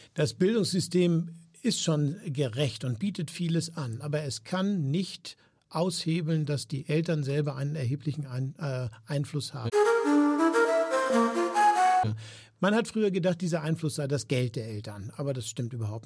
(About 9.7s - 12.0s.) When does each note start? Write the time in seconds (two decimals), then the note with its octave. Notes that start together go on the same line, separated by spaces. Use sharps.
9.73 G#4
9.85 A#4
10.04 D4
10.38 E4
10.53 A#4
10.67 E5
10.91 C5
11.12 A#3
11.34 F4
11.54 G#5
11.75 F#5